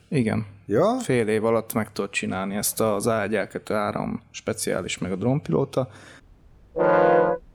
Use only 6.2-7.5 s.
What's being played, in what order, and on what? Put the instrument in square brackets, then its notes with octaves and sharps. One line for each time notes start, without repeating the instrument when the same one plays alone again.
[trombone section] A2 D#3 F3 [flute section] F4 B4 C#5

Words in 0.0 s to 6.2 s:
Igen. Ja? Fél év alatt meg tudod csinálni ezt az ágyelkötő áram speciális, meg a drónpilóta.